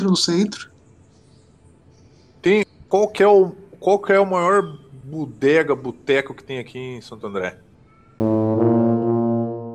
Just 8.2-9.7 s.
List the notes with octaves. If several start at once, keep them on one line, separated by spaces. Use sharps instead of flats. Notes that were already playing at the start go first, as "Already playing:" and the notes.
Already playing: A2
A#2
A#2